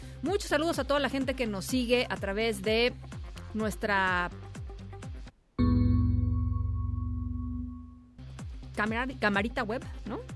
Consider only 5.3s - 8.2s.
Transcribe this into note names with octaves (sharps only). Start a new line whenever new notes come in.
A#1 E2 G#2 B3 C#6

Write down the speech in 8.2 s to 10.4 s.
camarita web, ¿no?